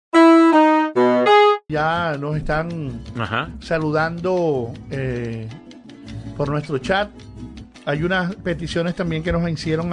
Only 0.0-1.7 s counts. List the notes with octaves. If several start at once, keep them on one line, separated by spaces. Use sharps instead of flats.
E4
D#4
B2
G#4